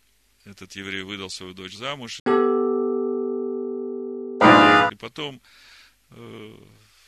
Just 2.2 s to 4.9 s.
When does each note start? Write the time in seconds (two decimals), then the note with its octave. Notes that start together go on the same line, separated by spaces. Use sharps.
2.26 B3 G4 A4
4.41 A#1 G#2 G#4 B4 F5